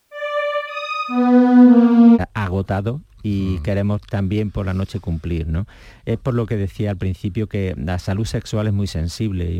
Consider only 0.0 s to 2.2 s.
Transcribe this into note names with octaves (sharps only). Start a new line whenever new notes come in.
D5
D#6
B3
A#3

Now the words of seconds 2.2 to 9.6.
agotado y mm. queremos también por la noche cumplir. ¿no? Es por lo que decía al principio que la salud sexual es muy sensible y